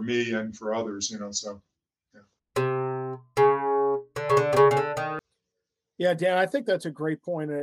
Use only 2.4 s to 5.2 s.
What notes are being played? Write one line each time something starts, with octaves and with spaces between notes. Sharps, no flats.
C3
C#3
D3
C#3
D3
C3
C#3
C#3
D3
D#3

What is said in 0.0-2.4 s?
me and for others, you know, so.